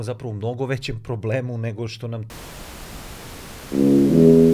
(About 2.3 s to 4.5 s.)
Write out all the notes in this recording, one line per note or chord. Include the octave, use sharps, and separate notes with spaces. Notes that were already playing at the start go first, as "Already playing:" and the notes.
C#2
E2